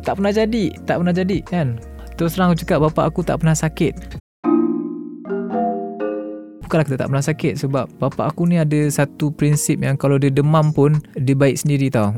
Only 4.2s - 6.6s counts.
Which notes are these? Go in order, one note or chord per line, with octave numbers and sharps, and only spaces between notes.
F3 A#3 B3 D4 E4 F4
F#3 A#3 G4
A3 D#4 G4 B4 F5
D#4 G#4 C5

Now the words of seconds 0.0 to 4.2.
Tak pernah jadi tak pernah jadi kan Terus terang aku cakap bapak aku tak pernah sakit.